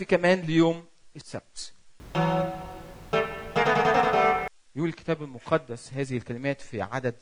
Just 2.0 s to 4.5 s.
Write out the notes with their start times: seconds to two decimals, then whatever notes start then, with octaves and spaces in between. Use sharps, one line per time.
2.15 E3 F#3
3.13 G3 A3
3.56 G#3 A#3
3.65 A3 B3
3.75 G#3 A#3
3.85 A3 B3
3.94 A#3 C4
4.03 A3 B3
4.13 G3 A3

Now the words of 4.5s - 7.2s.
يقول الكتاب المقدس هذه الكلمات في عدد